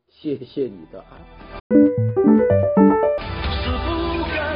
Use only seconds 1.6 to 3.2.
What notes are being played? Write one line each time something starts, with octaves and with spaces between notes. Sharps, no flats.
A3 D4 B4
A2
G4
A3 D4 A4
B4
G2 D5
D5
G3 D4 A4
A4
D5